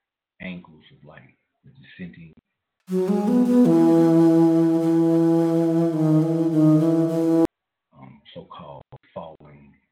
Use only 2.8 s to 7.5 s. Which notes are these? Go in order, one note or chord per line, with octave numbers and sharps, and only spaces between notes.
F#3
G#3
B3
B3
E3
E3
D#3
E3
D#3
E3
E3